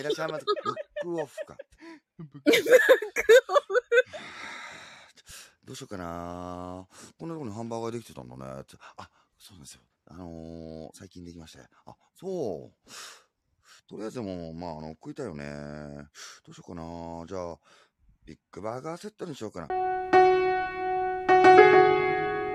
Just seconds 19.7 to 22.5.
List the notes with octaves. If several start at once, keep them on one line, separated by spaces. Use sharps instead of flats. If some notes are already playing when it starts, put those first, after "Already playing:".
Already playing: F#4
F#4
F#4
F#4
G#4
F#4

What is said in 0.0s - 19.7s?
いらっしゃいませ。ブックオフか。どうしようかな。こんなところにハンバーガーできてたんだね。つあ、そうなんですよ。あのー、最近できまして。あ、そう。とりあえずもう、まあ、あの、食いたいよね。どうしようかな。じゃあ、ビッグバーガーセットにしようかな。